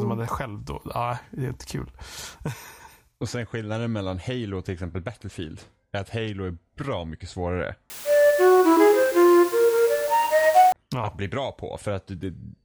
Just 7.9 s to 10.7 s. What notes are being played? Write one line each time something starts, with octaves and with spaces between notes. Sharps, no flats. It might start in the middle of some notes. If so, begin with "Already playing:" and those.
D5
F#4
E4
G#4
C5
F4
A#4
A#4
D5
A#5
D#5
F#5